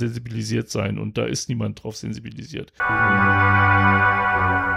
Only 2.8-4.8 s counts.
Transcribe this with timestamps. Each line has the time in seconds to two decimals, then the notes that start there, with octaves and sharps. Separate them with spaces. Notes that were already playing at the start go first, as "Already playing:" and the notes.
Already playing: G3 C#4 G4 B4 F#5
2.89 A2
2.99 A2
3.06 G2
4.35 F#2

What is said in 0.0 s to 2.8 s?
sensibilisiert sein und da ist niemand drauf sensibilisiert.